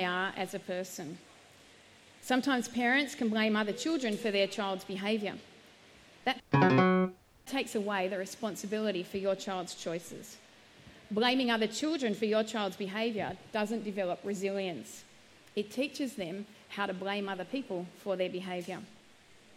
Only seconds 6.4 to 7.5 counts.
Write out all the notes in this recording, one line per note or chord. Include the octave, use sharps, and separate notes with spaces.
C#3
F#3
C3
F#3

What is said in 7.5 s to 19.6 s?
takes away the responsibility for your child's choices. Blaming other children for your child's behaviour doesn't develop resilience. It teaches them how to blame other people for their behaviour.